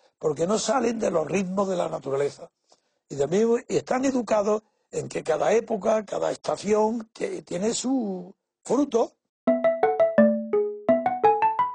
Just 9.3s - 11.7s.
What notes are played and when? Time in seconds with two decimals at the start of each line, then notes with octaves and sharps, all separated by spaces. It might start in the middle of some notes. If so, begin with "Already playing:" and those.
9.47 B3 E5
9.64 E5
9.83 A4 F#5
10.00 E5
10.18 A3 D5
10.53 G#4
10.89 B3 E5
11.06 F#5
11.24 A4 G#5
11.42 A5
11.59 B5